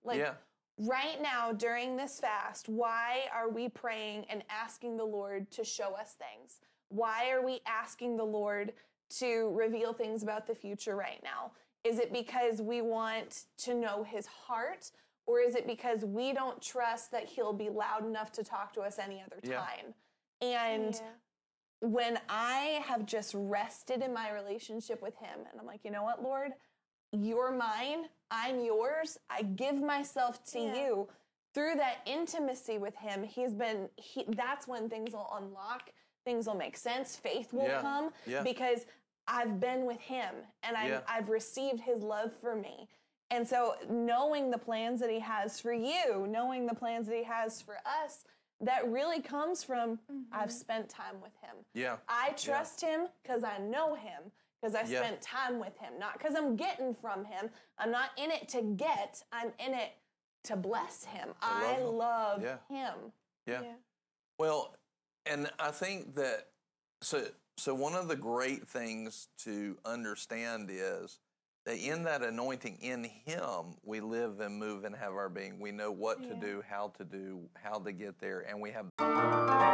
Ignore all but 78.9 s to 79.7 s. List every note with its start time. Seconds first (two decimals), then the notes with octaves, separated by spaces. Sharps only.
78.98 A3 D4 F#4
79.15 A#2 D#3
79.32 D6
79.48 C4 A4
79.60 F#3 D5 A#5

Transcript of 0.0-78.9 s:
Like Yeah. Right now during this fast, why are we praying and asking the Lord to show us things? Why are we asking the Lord to reveal things about the future right now? Is it because we want to know his heart? Or is it because we don't trust that he'll be loud enough to talk to us any other Yeah. time? And Yeah. when I have just rested in my relationship with Him, and I'm like, you know what, Lord, you're mine, I'm yours, I give myself to Yeah. you. Through that intimacy with Him, He's been, he, that's when things will unlock, things will make sense, faith will Yeah. come Yeah. because I've been with Him and I've, Yeah. I've received His love for me. And so, knowing the plans that He has for you, knowing the plans that He has for us, that really comes from I've mm-hmm. spent time with Him. Yeah. I trust him because I know him, because I Yeah. spent time with him, not because I'm getting from him. I'm not in it to get, I'm in it to bless him. I love him. love Yeah. him. Yeah. Yeah. Well, and I think that so so one of the great things to understand is that in that anointing in him we live and move and have our being. We know what to do, how to do, how to get there, and we have